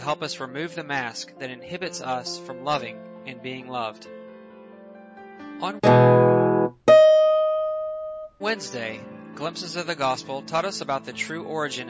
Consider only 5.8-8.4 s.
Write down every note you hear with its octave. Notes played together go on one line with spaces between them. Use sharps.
B2 E3 G#3
D#5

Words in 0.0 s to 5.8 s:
help us remove the mask that inhibits us from loving and being loved. On